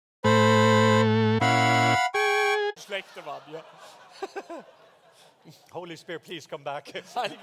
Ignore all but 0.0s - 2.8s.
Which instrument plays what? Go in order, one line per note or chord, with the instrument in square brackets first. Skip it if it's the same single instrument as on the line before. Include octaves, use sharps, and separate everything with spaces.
[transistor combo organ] A2 A3 [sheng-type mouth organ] C5 B5
[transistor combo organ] A#2 C#4 E4 [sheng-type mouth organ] F5 F#5 B5
[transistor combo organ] G#4 [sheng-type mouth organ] G5 C#6